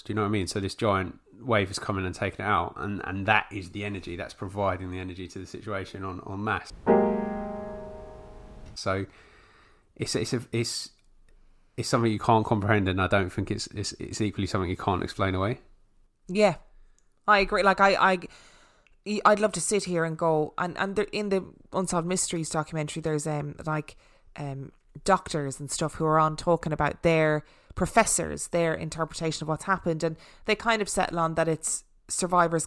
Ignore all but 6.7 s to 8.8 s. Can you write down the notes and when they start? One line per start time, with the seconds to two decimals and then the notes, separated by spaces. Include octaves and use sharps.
6.86 F#3 G#3 A#3 G4